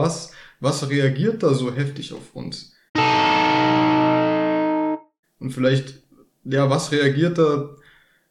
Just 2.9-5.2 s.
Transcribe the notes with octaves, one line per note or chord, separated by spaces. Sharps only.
D#4 A4